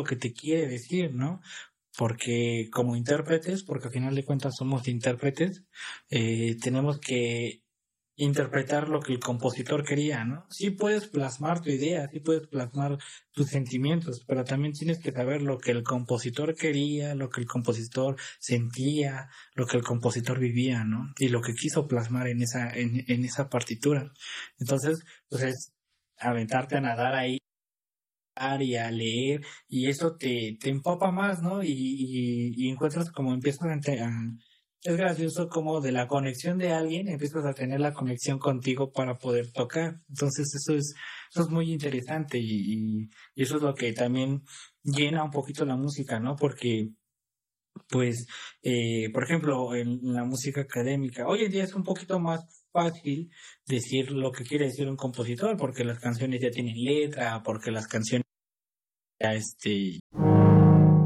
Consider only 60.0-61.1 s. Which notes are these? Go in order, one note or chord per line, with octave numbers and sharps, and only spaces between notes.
G#2 D#3 F#3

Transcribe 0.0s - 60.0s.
que te quiere decir, ¿no? Porque como intérpretes, porque al final de cuentas somos intérpretes, eh, tenemos que interpretar lo que el compositor quería, ¿no? Sí puedes plasmar tu idea, sí puedes plasmar tus sentimientos, pero también tienes que saber lo que el compositor quería, lo que el compositor sentía, lo que el compositor vivía, ¿no? Y lo que quiso plasmar en esa, en, en esa partitura. Entonces, pues es aventarte a nadar ahí y a leer y eso te, te empapa más, ¿no? Y, y, encuentras como empiezas a, es gracioso como de la conexión de alguien empiezas a tener la conexión contigo para poder tocar. Entonces eso es, eso es muy interesante y, y, eso es lo que también llena un poquito la música, ¿no? Porque pues, eh, por ejemplo, en la música académica, hoy en día es un poquito más fácil decir lo que quiere decir un compositor, porque las canciones ya tienen letra, porque las canciones ya este